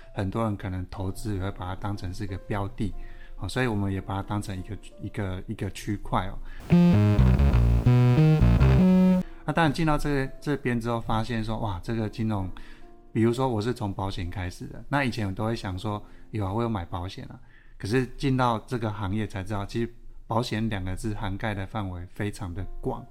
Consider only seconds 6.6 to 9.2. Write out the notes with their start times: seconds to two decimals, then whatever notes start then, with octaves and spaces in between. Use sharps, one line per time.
6.72 F3
6.93 G#2
7.19 B1
7.39 C#2
7.53 A#1
7.86 B2
8.17 D#3
8.41 A#1
8.60 C2
8.78 F#3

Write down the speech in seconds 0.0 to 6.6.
很多人可能投资也会把它当成是一个标的，哦，所以我们也把它当成一个一个一个区块哦。